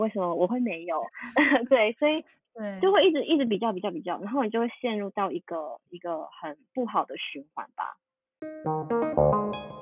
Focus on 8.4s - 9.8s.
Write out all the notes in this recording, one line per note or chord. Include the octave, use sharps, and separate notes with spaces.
D#4
D#3
A#3
D#4
D2
G#3
G#5